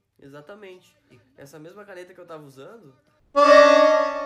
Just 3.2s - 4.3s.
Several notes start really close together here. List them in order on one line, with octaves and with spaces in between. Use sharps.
D4 C#4 D#5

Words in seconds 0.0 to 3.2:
Exatamente. E- Essa mesma caneta que eu tava usando,